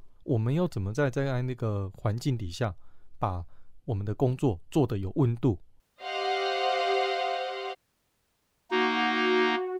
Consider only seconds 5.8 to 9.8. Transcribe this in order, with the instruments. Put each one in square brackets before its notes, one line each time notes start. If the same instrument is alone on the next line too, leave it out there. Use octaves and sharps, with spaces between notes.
[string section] G4 C5 D#5 F5 F#5
[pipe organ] A#3 D#4 [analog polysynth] F#4